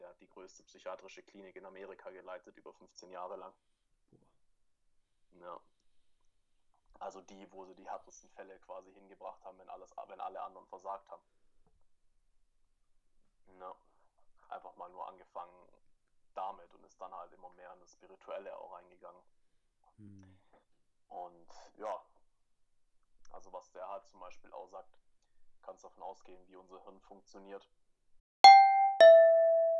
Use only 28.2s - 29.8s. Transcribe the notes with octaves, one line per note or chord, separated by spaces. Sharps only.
G5
E5